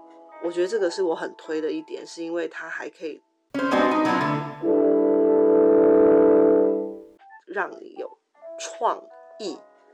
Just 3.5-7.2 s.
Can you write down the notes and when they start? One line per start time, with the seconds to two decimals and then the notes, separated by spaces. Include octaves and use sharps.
3.54 C#4 C5
3.71 G3 G#3 B3 C4 D4 F#4
3.91 D#4
4.05 F#3 A3 B3 D4 E4 F4
4.21 D3 A3
4.63 G3 D4 E4 A4 B4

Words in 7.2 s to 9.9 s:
让你有创意